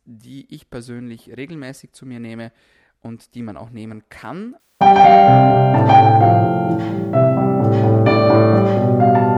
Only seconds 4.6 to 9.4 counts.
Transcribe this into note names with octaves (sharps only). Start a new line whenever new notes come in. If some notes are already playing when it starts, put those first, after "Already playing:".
G3 G5
G5
G3 F5
C3
C3
A2 A5
G5
A2
G5
F3 F5
A2
E3
G3
C3 E5
G3
A2
A2
A2 D5
A2
G3
B2
G3 F5
A5